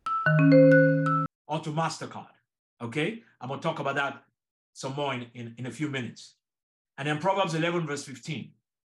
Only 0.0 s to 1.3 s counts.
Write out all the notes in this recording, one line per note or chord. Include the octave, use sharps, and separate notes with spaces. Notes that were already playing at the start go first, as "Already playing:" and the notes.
E6
D#3
C#4
C5
F#6
E6